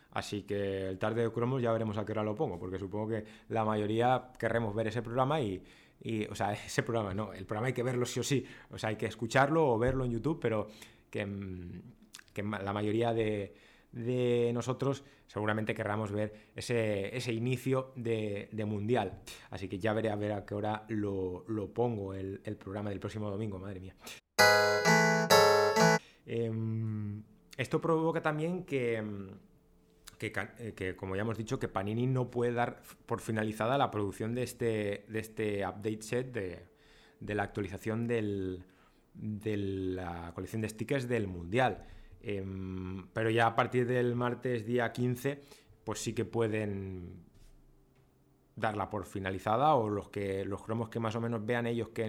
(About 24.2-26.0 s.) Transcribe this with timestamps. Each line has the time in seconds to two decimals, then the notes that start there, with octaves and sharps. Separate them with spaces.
24.39 G#2 G#4 B4
24.85 E3 A3
25.30 G#2 A4 C#5
25.76 E3 A3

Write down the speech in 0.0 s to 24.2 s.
así que el tarde de cromos ya veremos a qué hora lo pongo, porque supongo que la mayoría querremos ver ese programa y, o sea, ese programa, no, el programa hay que verlo sí o sí, o sea, hay que escucharlo o verlo en YouTube, pero que, mm, la mayoría de, nosotros seguramente querramos ver ese, ese inicio de, mundial. Así que ya veré a ver a qué hora lo, pongo el, el programa del próximo domingo, madre mía.